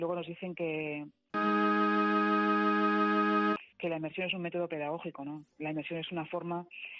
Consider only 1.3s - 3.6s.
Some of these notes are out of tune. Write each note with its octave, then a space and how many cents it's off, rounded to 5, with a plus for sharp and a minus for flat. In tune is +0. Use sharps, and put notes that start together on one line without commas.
G#3 +0 D#4 +20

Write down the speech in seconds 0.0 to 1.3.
Luego nos dicen que,